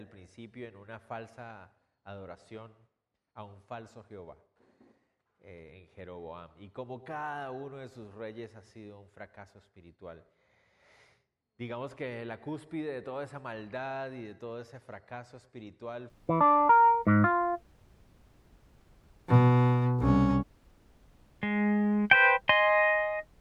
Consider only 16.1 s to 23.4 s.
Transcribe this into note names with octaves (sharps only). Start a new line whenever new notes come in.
E3
D4
A#4
G#2
F4
B2
C2 C#4
G#3
B4 C5 G5
D#5 G#5 C6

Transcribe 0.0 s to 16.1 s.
el principio en una falsa adoración a un falso Jehová eh, en Jeroboam y como cada uno de sus reyes ha sido un fracaso espiritual. Digamos que la cúspide de toda esa maldad y de todo ese fracaso espiritual